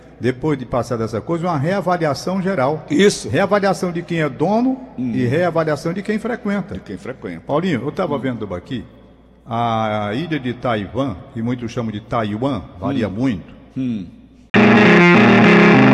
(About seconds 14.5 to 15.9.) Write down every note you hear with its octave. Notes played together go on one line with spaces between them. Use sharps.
A#2 G#3
G#3
F3
A#2 G#3
G3
F3 G#3
C3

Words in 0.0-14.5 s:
depois de passar dessa coisa, uma reavaliação geral. Isso. Reavaliação de quem é dono hum. e reavaliação de quem frequenta. De quem frequenta. Paulinho, eu estava hum. vendo aqui, a ilha de Taiwan, que muitos chamam de Taiwan, varia hum. muito. Hum.